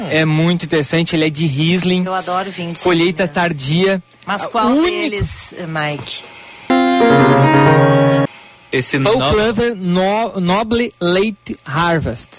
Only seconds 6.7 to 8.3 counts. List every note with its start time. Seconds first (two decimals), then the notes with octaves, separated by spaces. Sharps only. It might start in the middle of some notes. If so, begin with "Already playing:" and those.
Already playing: C4 F4
7.00 A#3
7.10 C#3
7.19 C3
7.30 C#3
7.39 D#4
7.53 C#3
7.66 D#3
7.78 C#4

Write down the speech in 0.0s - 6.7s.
É muito interessante, ele é de Riesling, Eu adoro vinho de colheita tardia. Mas qual única- deles, Mike?